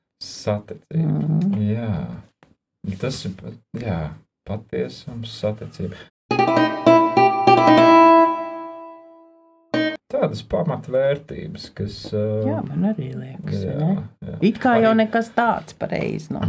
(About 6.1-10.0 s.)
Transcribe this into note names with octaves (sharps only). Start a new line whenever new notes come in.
G#4
G4
E4
D#4
E4
G4
G4
E4
D#4
E4
D#4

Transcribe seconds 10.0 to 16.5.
Tādas pamatvērtības, kas. uh, Jā, man arī liekas. jā, ne? jā. It kā jau Arī- nekas tāds pareizs nav.